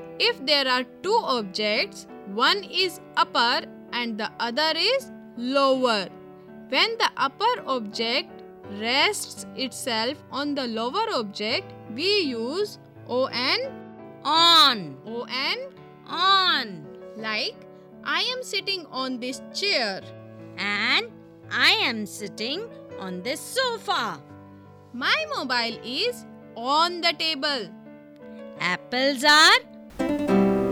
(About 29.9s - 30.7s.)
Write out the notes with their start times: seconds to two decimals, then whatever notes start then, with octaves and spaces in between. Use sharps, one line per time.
29.99 C4 E4
30.09 D4
30.19 D4
30.28 B2 G3 B3 C4 E4